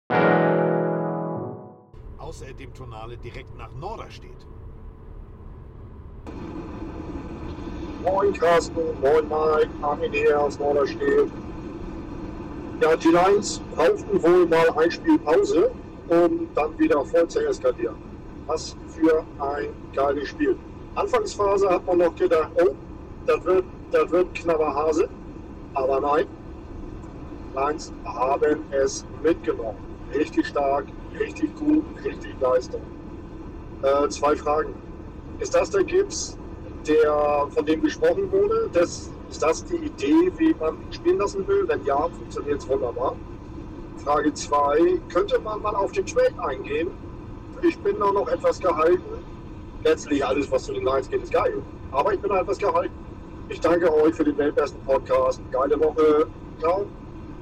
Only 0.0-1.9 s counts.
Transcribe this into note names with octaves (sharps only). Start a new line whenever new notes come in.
B2 E3 F#3 G#3 D4 A#4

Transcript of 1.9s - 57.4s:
außer dem Tonale direkt nach Norderstedt. Moin Carsten, moin Mike, Armin hier aus Norderstedt. Ja, die Lions brauchten wohl mal ein Spiel Pause, um dann wieder voll zu eskalieren. Was für ein geiles Spiel. Anfangsphase hat man noch gedacht, oh, das wird, das wird knapper Hase. Aber nein, Lions haben es mitgenommen. Richtig stark, richtig gut, richtig Leistung. Äh, zwei Fragen. Ist das der Gips, der, von dem gesprochen wurde? Das, ist das die Idee, wie man spielen lassen will? Wenn ja, funktioniert es wunderbar. Frage 2. Könnte man mal auf den Trade eingehen? Ich bin da noch etwas gehalten. Letztlich alles, was zu den Lions geht, ist geil. Aber ich bin da etwas gehalten. Ich danke euch für den weltbesten Podcast. Geile Woche. Ciao.